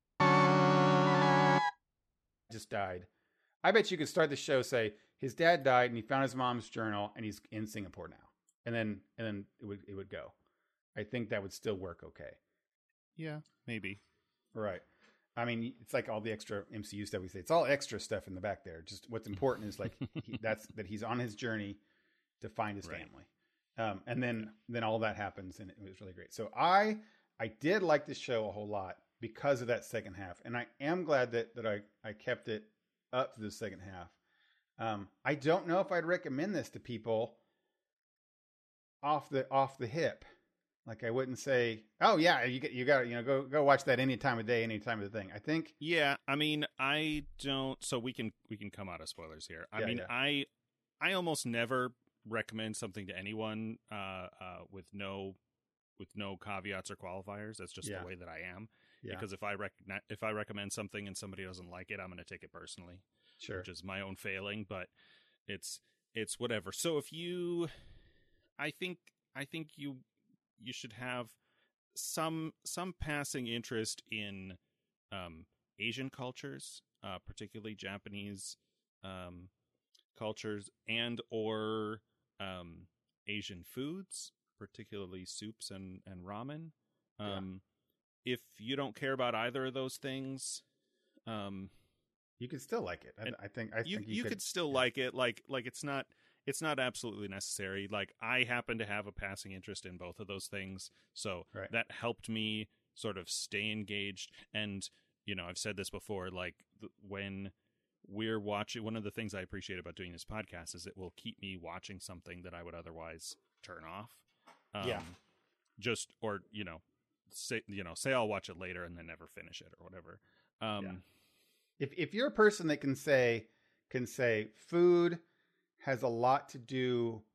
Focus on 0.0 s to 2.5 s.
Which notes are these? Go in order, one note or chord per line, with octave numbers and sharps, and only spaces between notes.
D3 F#3 C#4 A5 C#6
B5
A5
G#5 B5